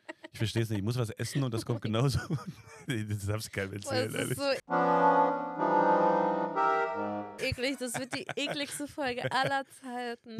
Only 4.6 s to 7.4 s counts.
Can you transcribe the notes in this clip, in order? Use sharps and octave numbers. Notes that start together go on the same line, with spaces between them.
F3 B3 C#4 D4
E3 F3 G3 D4 D#4
G4 A#4 E5
G#2